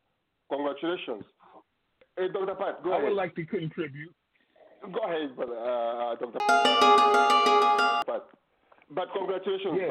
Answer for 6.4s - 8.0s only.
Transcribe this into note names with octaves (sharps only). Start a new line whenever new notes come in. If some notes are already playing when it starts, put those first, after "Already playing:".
Already playing: G#4
F5
D5
G#4
G#4
F5
D5
G#4
G#4
F5